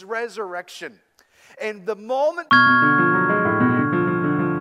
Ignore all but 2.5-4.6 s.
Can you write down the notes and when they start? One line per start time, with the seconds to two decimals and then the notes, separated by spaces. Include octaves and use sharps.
2.51 B2 C#6 F6 G#6
2.67 B2
2.82 D3
2.98 F3
3.14 F#3
3.29 G#3
3.45 A2
3.60 B2
3.77 D3
3.93 F3
4.07 F3
4.24 D3
4.39 F3